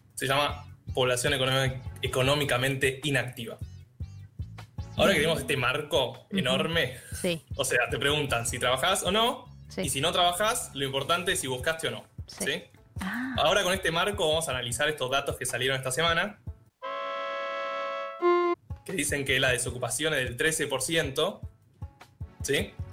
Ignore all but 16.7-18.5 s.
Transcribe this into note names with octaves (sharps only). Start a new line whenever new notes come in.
C#5 E5 C6
F4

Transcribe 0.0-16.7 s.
Se llama población económicamente inactiva. Ahora que tenemos este marco enorme, sí. o sea, te preguntan si trabajás o no, y si no trabajás, lo importante es si buscaste o no. Sí. Ah. Ahora con este marco vamos a analizar estos datos que salieron esta semana,